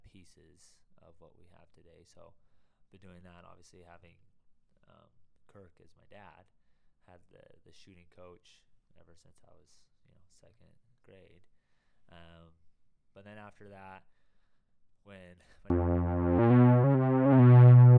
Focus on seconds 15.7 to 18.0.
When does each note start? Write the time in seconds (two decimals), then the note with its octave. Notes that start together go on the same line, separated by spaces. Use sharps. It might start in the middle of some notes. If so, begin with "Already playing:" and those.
Already playing: F2
16.39 A#2
16.50 B2
16.84 C#3
16.94 C3
17.25 C#3
17.32 C3
17.39 B2